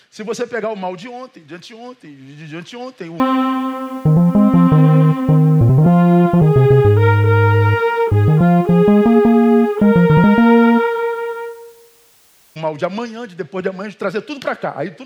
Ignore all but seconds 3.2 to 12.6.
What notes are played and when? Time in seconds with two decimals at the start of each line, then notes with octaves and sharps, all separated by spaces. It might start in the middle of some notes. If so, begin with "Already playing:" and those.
Already playing: C4
4.05 D#3
4.16 F3 C4
4.35 G#3
4.54 F3
4.72 D#3
5.29 D#3
5.61 A#2
5.69 C3
5.78 D#3
5.85 F3 F4
6.33 F3
6.41 D#3 G#4
6.56 C3
6.70 C3
6.85 G#2
6.98 A#4
7.27 A#4
8.12 G#2 G#4
8.28 D#3
8.41 F3 F4
8.69 F3 G#4
8.88 G#3
9.06 A#3
9.25 A#3
9.81 G#3 A#4
9.96 F3
10.10 D#3
10.17 F3
10.24 G#3
10.38 A#3